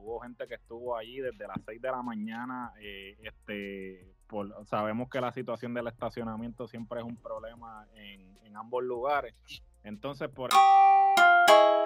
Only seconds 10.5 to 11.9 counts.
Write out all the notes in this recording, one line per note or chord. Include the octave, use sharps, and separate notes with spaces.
G4 C#6 D#6
F4
E4 G#4 D#5 C#6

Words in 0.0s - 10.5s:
Hubo gente que estuvo allí desde las 6 de la mañana. Eh, este, por, sabemos que la situación del estacionamiento siempre es un problema en, en ambos lugares. Entonces, por